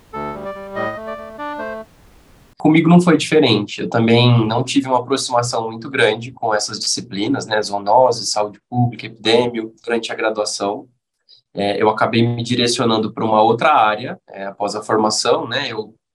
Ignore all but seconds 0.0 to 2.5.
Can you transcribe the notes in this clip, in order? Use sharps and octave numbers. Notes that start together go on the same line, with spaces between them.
D2 A4
G3
D5
G3
A2 D#5
A3
D5
A3
D4 D5
A3 C5